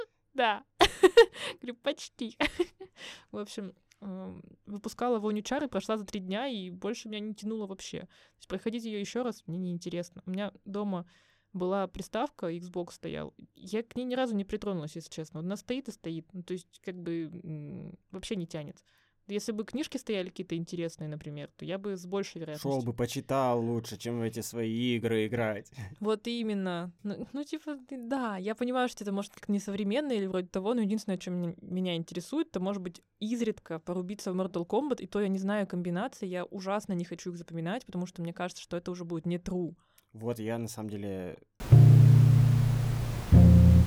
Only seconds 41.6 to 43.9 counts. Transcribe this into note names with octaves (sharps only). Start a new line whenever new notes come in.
A#2 D3
E2 A#2 F3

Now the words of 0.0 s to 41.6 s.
да. Говорю, почти. В общем, эм, выпускала воню чары, прошла за три дня, и больше меня не тянуло вообще. То есть проходить ее еще раз мне неинтересно. У меня дома была приставка, Xbox стоял. Я к ней ни разу не притронулась, если честно. Она стоит и стоит. Ну, то есть, как бы вообще не тянет. Если бы книжки стояли какие-то интересные, например, то я бы с большей вероятностью... Шел бы, почитал лучше, чем в эти свои игры играть. Вот именно. Ну, ну, типа, да, я понимаю, что это может как несовременно или вроде того, но единственное, что меня, интересует, это может быть изредка порубиться в Mortal Kombat, и то я не знаю комбинации, я ужасно не хочу их запоминать, потому что мне кажется, что это уже будет не true. Вот я на самом деле